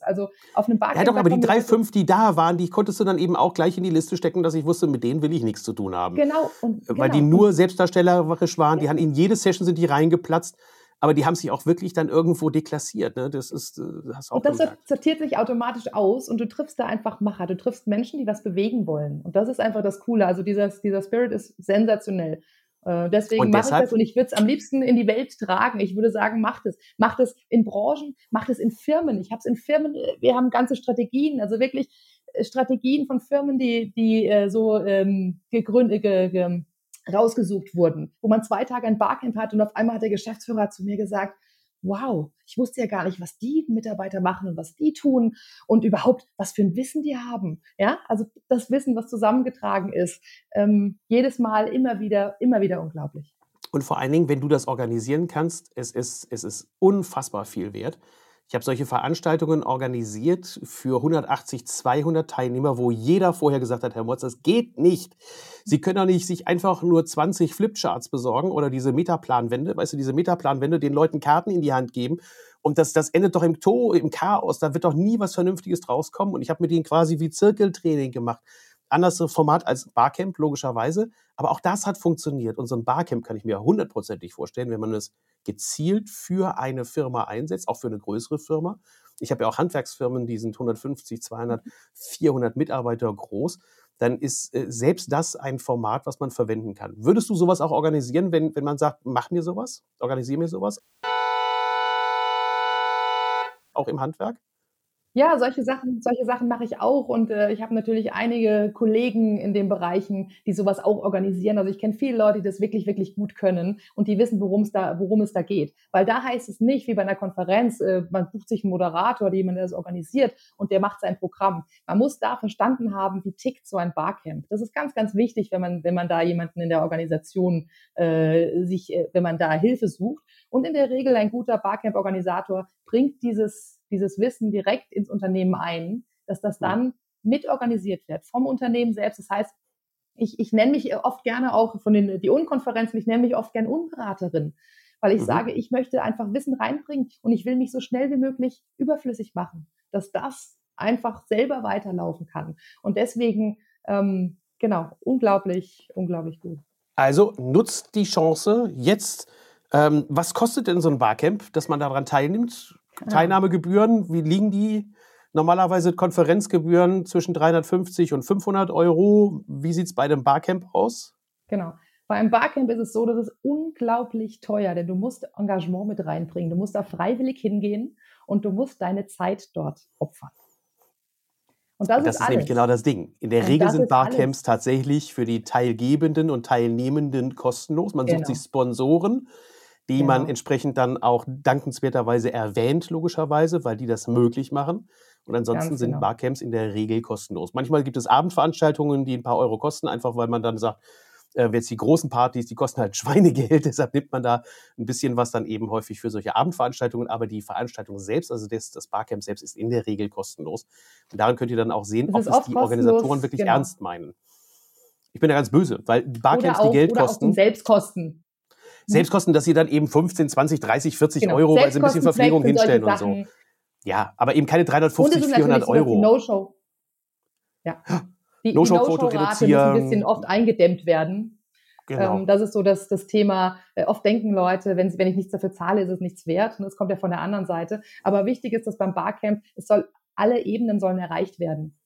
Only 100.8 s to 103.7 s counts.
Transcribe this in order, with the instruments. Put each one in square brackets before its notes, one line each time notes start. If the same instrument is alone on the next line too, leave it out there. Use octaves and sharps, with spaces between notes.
[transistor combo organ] A4 B4 F#5